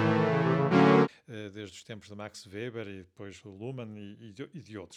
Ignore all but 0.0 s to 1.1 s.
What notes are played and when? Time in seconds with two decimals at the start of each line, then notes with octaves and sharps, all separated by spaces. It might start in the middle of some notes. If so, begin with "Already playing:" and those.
Already playing: A2 D#3 E3 A3
0.30 C#3
0.43 C3
0.55 C#3
0.69 A2 D3 F#3 A#3 C#4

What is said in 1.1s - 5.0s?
uh, desde os tempos de Max Weber e depois o Luhmann e de outros.